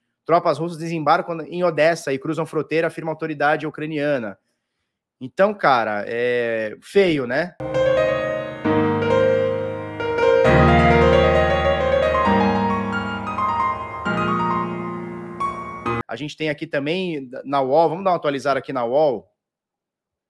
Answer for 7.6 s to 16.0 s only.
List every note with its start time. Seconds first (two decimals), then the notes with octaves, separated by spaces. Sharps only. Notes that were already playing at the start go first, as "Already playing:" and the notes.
Already playing: C#2 C3 D#3 C5
7.74 C5
7.86 C#5
7.97 D#5
8.08 C#5
8.64 G#2 D#3 A#3
9.02 A#4
9.10 C5
10.00 A#4
10.18 A#4
10.22 C5
10.45 D#2 C#3 F3 A#3 D#5
10.56 D#5
10.68 F5
10.79 F5
10.90 A#4
11.01 C5
11.13 C#5
11.24 D#5
11.35 D#5
11.50 C#5
11.65 C#5
11.80 C5
11.92 C#5
12.02 D#5
12.14 C6
12.25 G#2 G3 A#3 A#5
12.40 G#5
12.55 A#5
12.70 C#6
12.93 F6
13.27 D#6
13.38 C6
13.48 A#5
13.60 C6
14.05 A#2 F3 G#3 F6
14.17 D#6
14.28 C#6
14.39 A#5
14.50 C6
15.40 C#6
15.86 A#2 D#6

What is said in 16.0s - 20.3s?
A gente tem aqui também na UOL, vamos dar uma atualizada aqui na UOL.